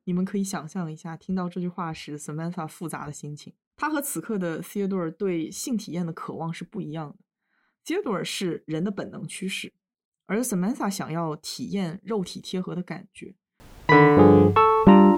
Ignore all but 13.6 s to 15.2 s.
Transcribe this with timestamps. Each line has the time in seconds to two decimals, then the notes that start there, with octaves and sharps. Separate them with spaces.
13.89 D3 D#3 B5 B6
14.17 G2 F3 G#4
14.56 A4 A5 C#6 E6
14.87 G3 D4 F4 A#5